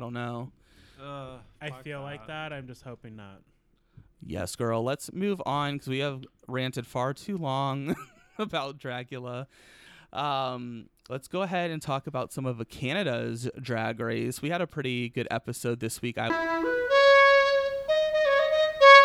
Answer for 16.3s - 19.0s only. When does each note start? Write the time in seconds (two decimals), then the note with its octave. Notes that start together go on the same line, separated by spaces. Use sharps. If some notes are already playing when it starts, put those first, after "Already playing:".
Already playing: E4
16.63 B4
16.88 C#5
17.88 D#5
18.13 D#5
18.25 C#5
18.39 D#5
18.51 D#5
18.80 C#5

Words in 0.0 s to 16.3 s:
don't know Ugh, I fuck feel like that. I'm just hoping not. Yes girl let's move on because we have ranted far too long about dragula um let's go ahead and talk about some of canada's drag race we had a pretty good episode this week i